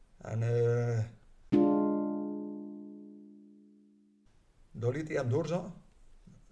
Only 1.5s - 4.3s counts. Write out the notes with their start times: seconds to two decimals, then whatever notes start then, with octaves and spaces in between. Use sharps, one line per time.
1.52 G#3 D4 F4